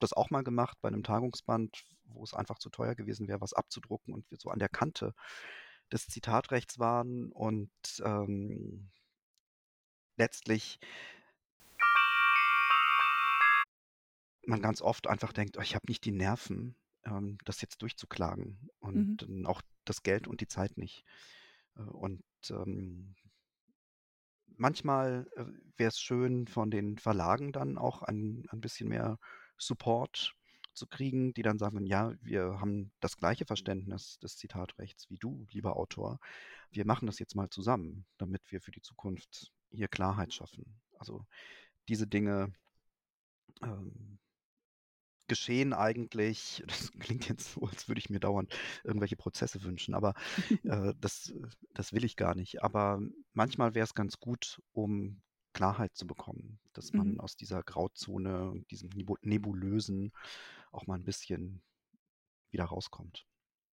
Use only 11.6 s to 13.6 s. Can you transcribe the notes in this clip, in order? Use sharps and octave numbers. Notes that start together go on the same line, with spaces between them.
D6 F6 A#6 D7
C#6 F6 G6 D7 E7 F#7
C7 C#7 D#7
C#6 D#6 E6 G6 F7
C#6 D#6 G6 E7
D6 G#6 C7